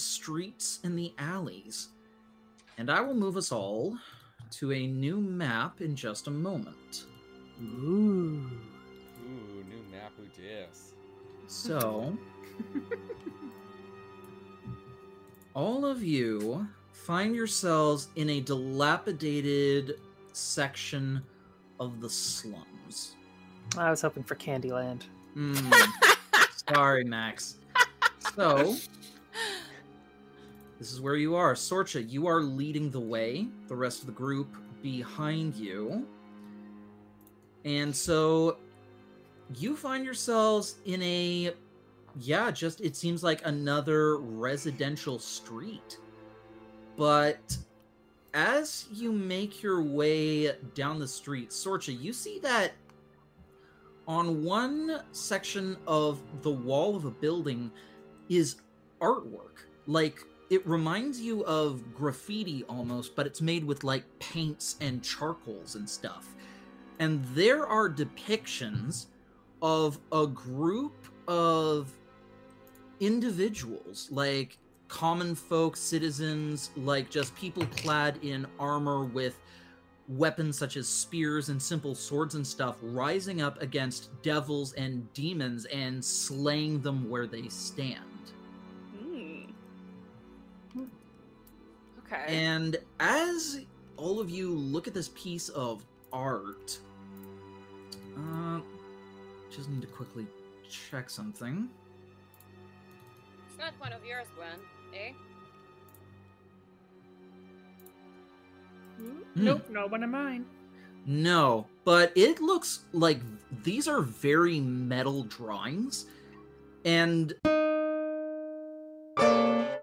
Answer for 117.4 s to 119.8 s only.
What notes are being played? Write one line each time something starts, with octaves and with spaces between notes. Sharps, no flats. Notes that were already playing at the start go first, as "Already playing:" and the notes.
D#4
C3 A#3 A4 C#5 D5 D6